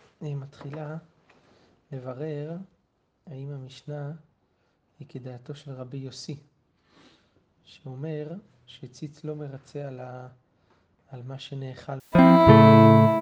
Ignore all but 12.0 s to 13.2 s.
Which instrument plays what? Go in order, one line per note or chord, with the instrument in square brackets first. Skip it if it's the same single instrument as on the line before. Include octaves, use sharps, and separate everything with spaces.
[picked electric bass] F3 C4 [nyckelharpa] E4
[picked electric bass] A2 C#3 A3